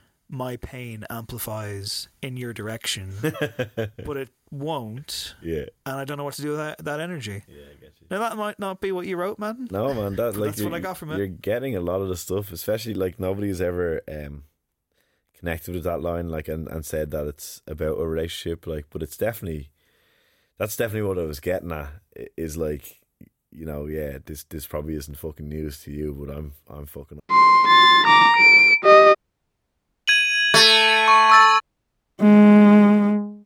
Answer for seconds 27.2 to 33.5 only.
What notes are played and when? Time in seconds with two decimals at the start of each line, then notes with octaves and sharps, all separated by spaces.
27.31 C6
27.67 C6 A6
28.07 A#5 D6
28.37 D7
28.84 G4 D#5
30.08 G#6 D#7 F#7
30.54 A3 G#6
31.08 C#6
31.30 C#6 E6 A6
32.21 G#3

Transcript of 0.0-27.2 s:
my pain amplifies in your direction, but it won't. Yeah. And I don't know what to do with that, that energy. Yeah, I get you. Now that might not be what you wrote, man. No, man, that like that's what I got from it. You're getting a lot of the stuff, especially like nobody's ever um, connected with that line, like and, and said that it's about a relationship, like, but it's definitely that's definitely what I was getting at. Is like, you know, yeah, this this probably isn't fucking news to you, but I'm I'm fucking